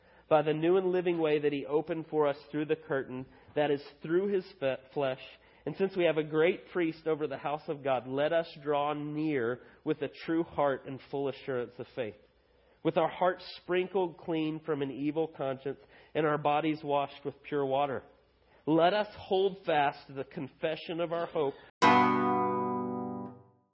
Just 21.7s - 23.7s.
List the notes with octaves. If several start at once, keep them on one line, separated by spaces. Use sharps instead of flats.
G2 B2 B3